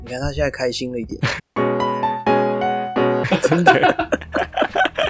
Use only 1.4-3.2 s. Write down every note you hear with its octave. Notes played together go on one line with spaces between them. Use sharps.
B2 G#3 C#4 C#6
B5
A5
B2 G#3 C#4 G#5
F#5
B2 G#3 C#4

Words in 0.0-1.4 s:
你看他现在开心了一点，